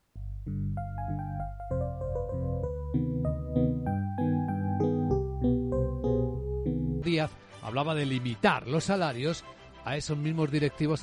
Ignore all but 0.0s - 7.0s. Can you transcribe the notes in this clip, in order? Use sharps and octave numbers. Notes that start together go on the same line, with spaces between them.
G1
G2 D3
G1 F5
G#5
G2 D3
G5
G1 F5
F5
F2 C3 C5
D5
G1 C5
B4
F2 C3 C5
D2 B4
C3 D#3 B3
D2 D#5
C3 D#3 B3
G2 G5
D#3 B3 G#5
G2 G5
D#3 B3 G#4
C2 G4
B2 B3
C2 C5
B2 B3 G#4
C2
C3 D#3 B3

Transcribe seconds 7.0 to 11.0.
Díaz, hablaba de limitar los salarios a esos mismos directivos